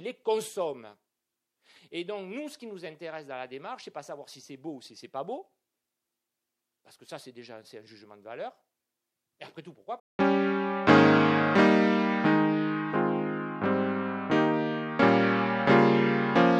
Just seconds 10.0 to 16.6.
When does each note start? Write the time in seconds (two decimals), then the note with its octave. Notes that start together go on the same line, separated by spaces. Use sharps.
10.19 G3 C#4 G4
10.87 G#2 D#3 A#3 C#4 G#4
11.55 G3 A#3 D#4
12.24 D#3 G#3 D#4
12.93 D#3 G#3 C4 F4
13.61 G#2 G3 C4
14.30 D#3 A#3 D#4 G4
14.99 A#2 G3 A#3 C#4
15.67 C#3 G3 A#3 F4
16.35 F3 A#3 C#4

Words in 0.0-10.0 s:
les consomment. Et donc, nous, ce qui nous intéresse dans la démarche, ce n'est pas savoir si c'est beau ou si ce n'est pas beau, parce que ça, c'est déjà un, jugement de valeur. Et après tout, pourquoi